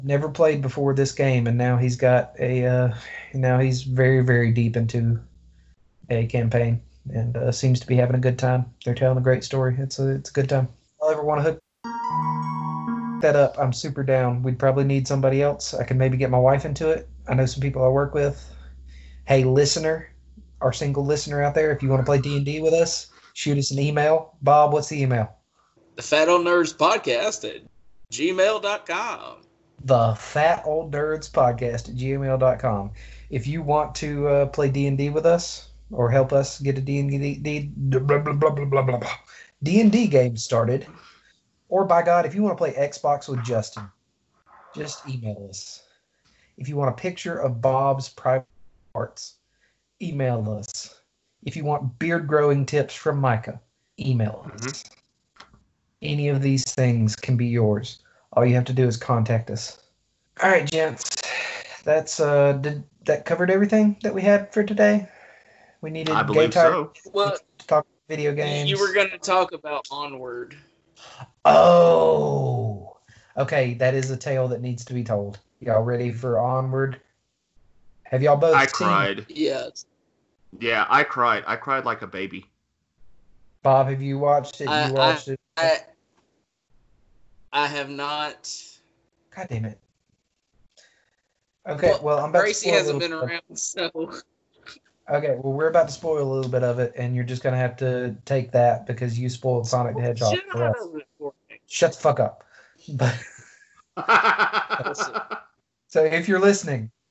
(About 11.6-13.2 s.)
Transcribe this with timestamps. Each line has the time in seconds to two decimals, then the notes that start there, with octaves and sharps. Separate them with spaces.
11.84 A#3 A#5
12.04 B5
12.10 D#3
12.22 C#6
12.36 A#3
12.42 C#6
12.61 D#3
12.88 A#3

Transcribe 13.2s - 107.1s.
that up, I'm super down. We'd probably need somebody else. I can maybe get my wife into it. I know some people I work with. Hey, listener, our single listener out there, if you want to play D and D with us, shoot us an email. Bob, what's the email? The Fat Old Nerds Podcast at gmail.com. the fat old nerds podcast at gmail.com if you want to uh, play d&d with us or help us get a d&d D- blah, blah, blah, blah, blah, blah, blah. d&d game started. Or by god if you want to play xbox with justin just email us. If you want a picture of bob's private parts email us. If you want beard growing tips from micah email us any of these things can be yours all you have to do is contact us. All right, gents. That's uh did that covered everything that we had for today? We needed I believe so. Well, to talk video games. you were going to talk about Onward. Oh. Okay, that is a tale that needs to be told. Y'all ready for onward? Have y'all both I seen cried. Yes. Yeah, I cried. I cried like a baby. Bob, have you watched it? I- you watched it? I, I have not. God damn it. Okay, Well, well, I'm about Gracie to spoil a hasn't been around, so. Okay, well, we're about to spoil a little bit of it, and you're just gonna have to take that because you spoiled Sonic the Hedgehog. Shut for us. up for me. Shut the fuck up. But so if you're listening,